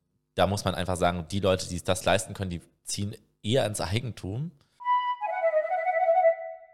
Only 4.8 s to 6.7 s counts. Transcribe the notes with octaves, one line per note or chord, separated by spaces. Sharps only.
B5
G#5
E5
F#5
E5
D#5
E5
F#5
E5
F#5
E5
F#5
E5
F#5
E5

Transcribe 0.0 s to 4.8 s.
da muss man einfach sagen, die Leute, die das leisten können, die ziehen eher ins Eigentum,